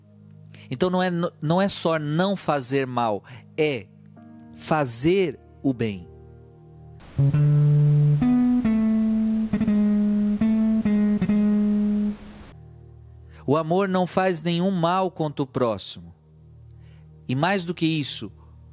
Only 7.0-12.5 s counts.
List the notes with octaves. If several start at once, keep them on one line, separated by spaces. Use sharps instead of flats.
C#3
D3
B3
A3
G#3
A3
G#3
A3
G#3
F#3
G#3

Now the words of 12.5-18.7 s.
O amor não faz nenhum mal contra o próximo. E mais do que isso,